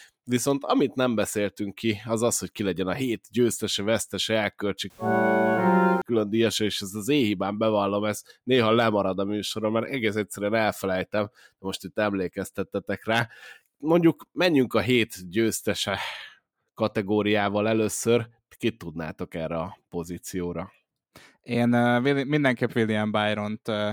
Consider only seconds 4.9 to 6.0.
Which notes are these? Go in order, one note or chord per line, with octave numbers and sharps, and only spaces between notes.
A2 G3 A3 C#5 F#5
F#3 G3 C4 F4 A#4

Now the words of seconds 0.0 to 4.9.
viszont amit nem beszéltünk ki, az az, hogy ki legyen a hét győztese, vesztese, elkölcsi